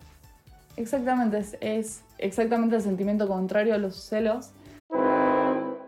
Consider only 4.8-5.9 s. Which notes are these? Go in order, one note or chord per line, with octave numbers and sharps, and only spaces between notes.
G#1 C4 E4 B4